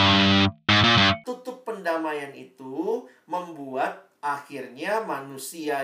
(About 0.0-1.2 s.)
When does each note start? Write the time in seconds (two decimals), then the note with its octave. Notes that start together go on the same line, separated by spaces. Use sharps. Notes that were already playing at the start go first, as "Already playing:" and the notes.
Already playing: G2
0.69 G#2
0.84 A#2
0.98 G2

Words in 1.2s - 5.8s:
tutup pendamaian itu membuat akhirnya manusia